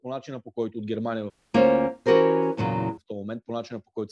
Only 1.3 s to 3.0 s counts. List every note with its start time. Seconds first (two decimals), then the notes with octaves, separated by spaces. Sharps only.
1.54 D2 A#3 C#4 F4 C5 C#5
2.06 E3 C#4 F#4 G4 A#4 C5
2.57 E2 A#2 C#3 F#3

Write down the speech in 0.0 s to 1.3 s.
по начина по който от Германия